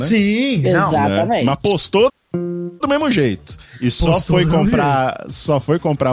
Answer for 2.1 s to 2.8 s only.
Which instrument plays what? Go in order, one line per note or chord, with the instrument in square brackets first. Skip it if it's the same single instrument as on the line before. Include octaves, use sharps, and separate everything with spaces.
[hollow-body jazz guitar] F3